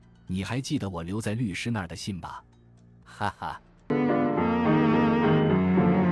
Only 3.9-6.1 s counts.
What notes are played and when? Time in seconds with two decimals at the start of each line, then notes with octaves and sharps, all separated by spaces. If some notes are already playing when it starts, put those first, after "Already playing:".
Already playing: D3 G#3 B3 D4 F4
4.09 G#3 D4 F4
4.37 F2 A#3
4.65 D#3 G#3 D#4
4.93 F2
5.21 D#3 G#3 D#4
5.49 F#2 F#3
5.77 D3 F3 A#3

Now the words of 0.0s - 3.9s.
你还记得我留在律师那儿的信吧？”哈哈，